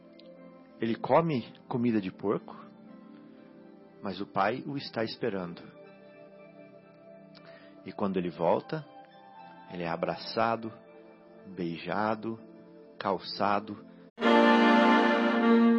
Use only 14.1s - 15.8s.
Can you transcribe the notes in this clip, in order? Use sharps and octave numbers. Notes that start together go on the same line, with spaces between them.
G#3 A#3 C4 D4 F4 D5
A#3